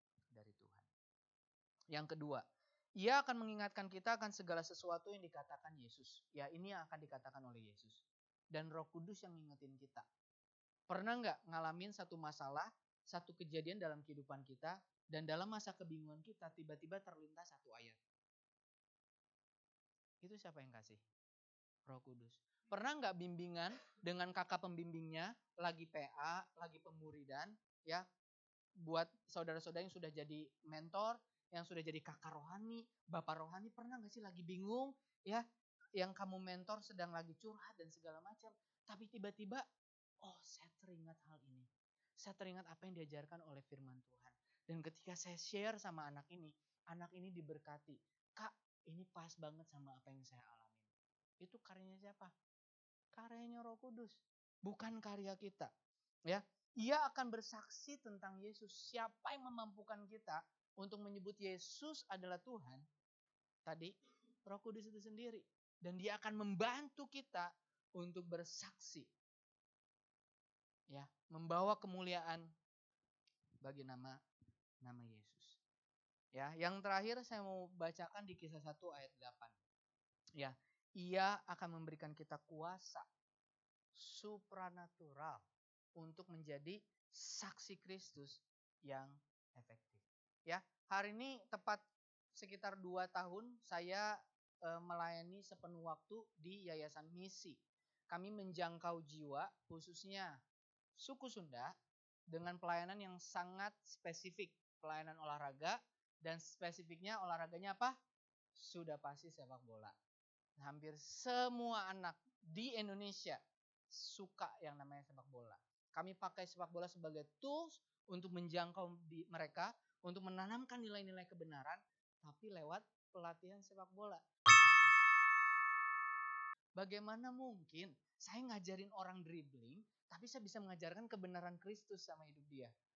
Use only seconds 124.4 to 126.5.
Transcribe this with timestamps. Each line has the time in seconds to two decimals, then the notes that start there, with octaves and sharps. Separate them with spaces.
124.46 C#6 D#6 E6 A6 C#7 E7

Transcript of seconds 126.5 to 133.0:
Bagaimana mungkin saya ngajarin orang dribbling, tapi saya bisa mengajarkan kebenaran Kristus sama hidup dia?